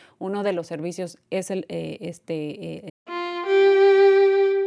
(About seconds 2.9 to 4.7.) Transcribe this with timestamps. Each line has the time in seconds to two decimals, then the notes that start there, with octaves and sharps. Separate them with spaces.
3.09 F4
3.46 G4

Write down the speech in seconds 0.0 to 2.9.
Uno de los servicios es eh, este,